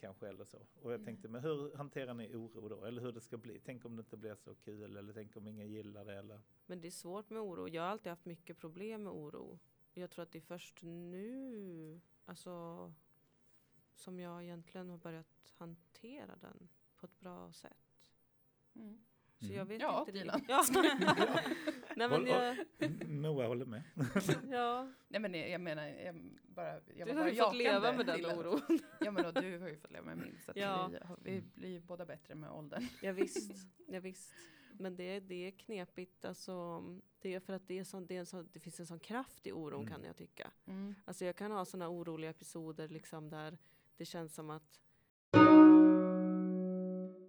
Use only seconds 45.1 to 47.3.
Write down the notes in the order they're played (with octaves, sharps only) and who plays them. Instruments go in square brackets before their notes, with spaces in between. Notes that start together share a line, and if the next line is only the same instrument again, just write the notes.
[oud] F#3 D#4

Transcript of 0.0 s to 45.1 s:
kanske eller så. Och jag tänkte, men hur hanterar ni oro då? Eller hur det ska bli? Tänk om det inte blir så kul eller tänk om ingen gillar det eller? Men det är svårt med oro. Jag har alltid haft mycket problem med oro. Jag tror att det är först nu, alltså, som jag egentligen har börjat hantera den på ett bra sätt. Mm. Så Mm. jag vet Ja, inte Dilan. Ja. Nej, men jag, Moa håller med. ja. Nej men jag menar, jag bara, jag Du har ju fått leva med den oron. Ja men och du har ju fått leva med min så att Ja. vi, vi blir båda bättre med åldern. Ja, visst, ja, visst. Men det, det är knepigt alltså. Det är för att det, är sån, det, är sån, det finns en sån kraft i oron Mm. kan jag tycka. Mm. Alltså jag kan ha såna oroliga episoder liksom där det känns som att